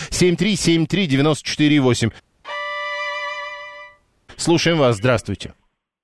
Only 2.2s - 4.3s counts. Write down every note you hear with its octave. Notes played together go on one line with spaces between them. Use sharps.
D5 B5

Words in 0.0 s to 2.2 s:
7373948.